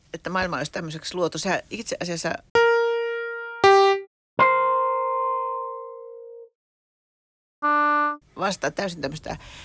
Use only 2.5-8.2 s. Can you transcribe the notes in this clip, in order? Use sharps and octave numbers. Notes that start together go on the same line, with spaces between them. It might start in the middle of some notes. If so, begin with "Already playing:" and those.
A#4
G4
A#4 C5
D4